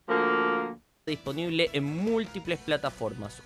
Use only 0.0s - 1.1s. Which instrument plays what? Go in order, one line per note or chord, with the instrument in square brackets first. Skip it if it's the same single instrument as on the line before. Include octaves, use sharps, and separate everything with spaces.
[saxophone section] D2 F3 A#3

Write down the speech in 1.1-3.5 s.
disponible en múltiples plataformas.